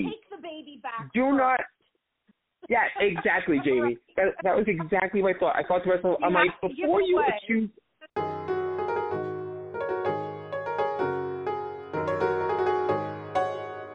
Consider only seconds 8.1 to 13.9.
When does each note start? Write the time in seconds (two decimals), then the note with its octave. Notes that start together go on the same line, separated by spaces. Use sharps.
8.16 F#2 D#3 G#4
8.48 F#4
8.78 G#4
8.88 A#4
8.96 G#4
9.11 G#2 D#3 F#4
9.74 A#4
9.81 C#5
9.89 F#4 A#4
10.04 G#2 D#3 G#4 C#5
10.52 C#5
10.66 A#4
10.78 G#4 C#5
10.99 F#2 C#3 F#4 A#4
11.47 G#4
11.93 F#2 D#3 A#4
12.08 C#5
12.20 F#4 A#4
12.41 A#4
12.49 G#4
12.59 F#4
12.66 G#4
12.88 G#2 D#3 G#4 C#5
13.35 C#5 F#5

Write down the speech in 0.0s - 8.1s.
Take the baby back. Do first. not. Yeah, exactly, Jamie. That that was exactly my thought. I thought to myself, you I'm like, before you accuse,